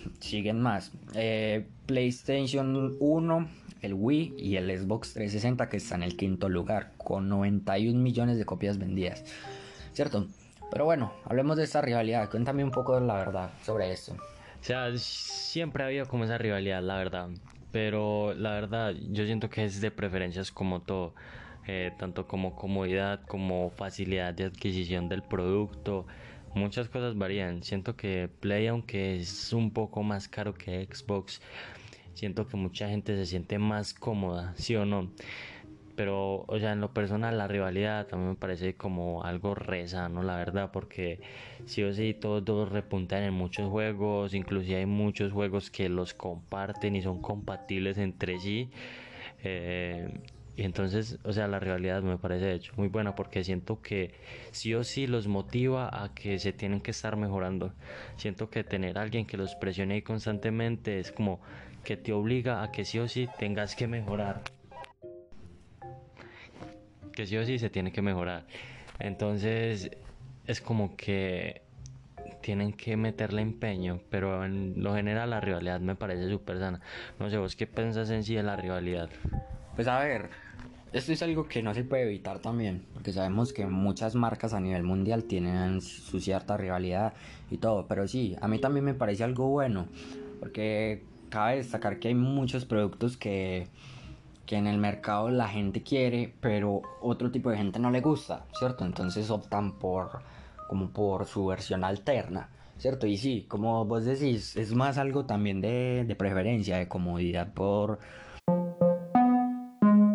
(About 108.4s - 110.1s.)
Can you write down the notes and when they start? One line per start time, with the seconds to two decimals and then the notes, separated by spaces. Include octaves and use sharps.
108.48 F3
108.81 F3
109.15 B3
109.82 G#3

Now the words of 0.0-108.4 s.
siguen más. Eh, PlayStation 1, el Wii y el Xbox 360 que están en el quinto lugar con 91 millones de copias vendidas. ¿Cierto? Pero bueno, hablemos de esta rivalidad. Cuéntame un poco la verdad sobre esto. O sea, siempre ha habido como esa rivalidad, la verdad pero la verdad yo siento que es de preferencias como todo, eh, tanto como comodidad como facilidad de adquisición del producto. Muchas cosas varían. Siento que Play, aunque es un poco más caro que Xbox, siento que mucha gente se siente más cómoda, ¿sí o no? Pero o sea en lo personal la rivalidad también me parece como algo reza no la verdad porque sí o sí todos, dos repuntan en muchos juegos inclusive hay muchos juegos que los comparten y son compatibles entre sí eh, y entonces o sea la rivalidad me parece de hecho muy buena porque siento que sí o sí los motiva a que se tienen que estar mejorando. Siento que tener a alguien que los presione constantemente es como que te obliga a que sí o sí tengas que mejorar que sí o sí se tiene que mejorar. Entonces es como que tienen que meterle empeño, pero en lo general la rivalidad me parece súper sana. No sé, vos qué pensás en sí de la rivalidad. Pues a ver, esto es algo que no se puede evitar también, porque sabemos que muchas marcas a nivel mundial tienen su cierta rivalidad y todo, pero sí, a mí también me parece algo bueno, porque cabe destacar que hay muchos productos que que en el mercado la gente quiere, pero otro tipo de gente no le gusta, ¿cierto? Entonces optan por como por su versión alterna, ¿cierto? Y sí, como vos decís, es más algo también de, de preferencia, de comodidad por,